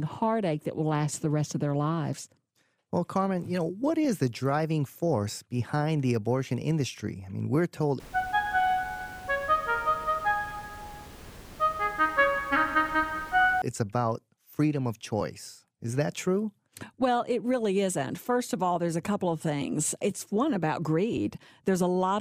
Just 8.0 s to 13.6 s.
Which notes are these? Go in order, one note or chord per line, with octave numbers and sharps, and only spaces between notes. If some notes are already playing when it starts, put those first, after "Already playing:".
F#5
G#5
F#5
C#5
D#5
A#4
D#5
D#5
G#5
D#5
G#4
D#4
C#5
C#4
D#4
D#4
D#4
F#5